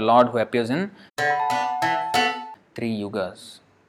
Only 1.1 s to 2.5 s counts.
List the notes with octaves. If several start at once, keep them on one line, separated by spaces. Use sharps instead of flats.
D3 F#5
B5
A5
B3 D4
F#5
E3 A5
B3 F#4 A4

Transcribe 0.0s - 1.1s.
Lord who appears in